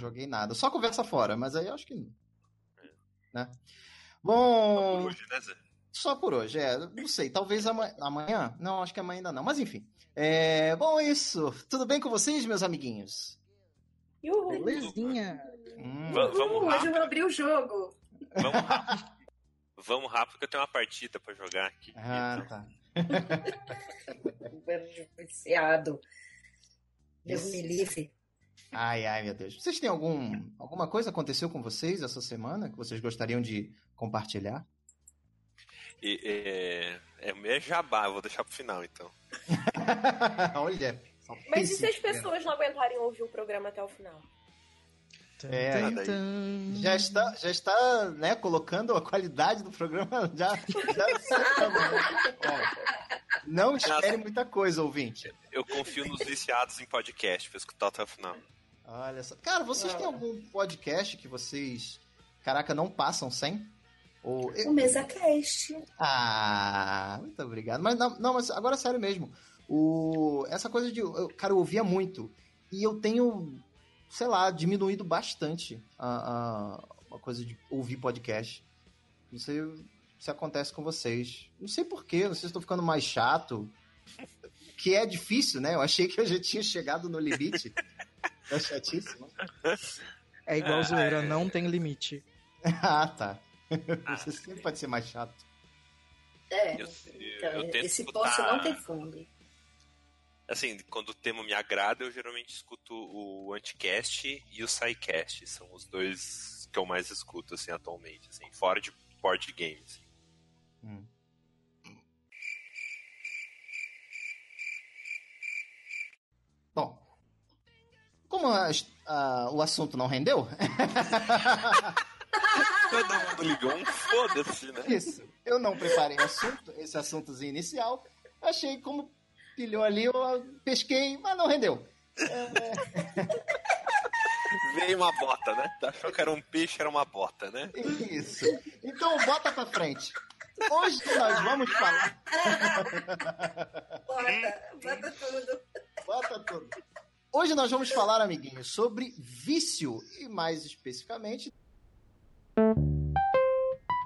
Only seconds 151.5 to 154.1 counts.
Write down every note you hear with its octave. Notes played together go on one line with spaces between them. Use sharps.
A3
D2
G5
C5
B5